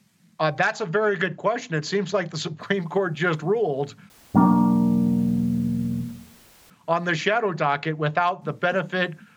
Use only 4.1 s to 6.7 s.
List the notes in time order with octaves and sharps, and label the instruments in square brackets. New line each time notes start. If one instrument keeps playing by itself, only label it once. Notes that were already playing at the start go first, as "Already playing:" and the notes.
[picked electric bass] E1 F#3 A#3 D4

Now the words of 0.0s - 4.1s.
Uh, that's a very good question. It seems like the Supreme Court just ruled